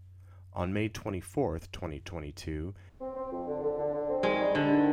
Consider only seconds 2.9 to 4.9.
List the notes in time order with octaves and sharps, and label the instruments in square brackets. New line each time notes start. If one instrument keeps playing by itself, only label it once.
[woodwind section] C4
C4
F2
D3
D3
D3
D3
C4
[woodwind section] D#3 [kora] G#3
[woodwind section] G3
[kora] D3 [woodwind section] G3
[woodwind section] D#3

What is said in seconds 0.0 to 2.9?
On May 24, 2022,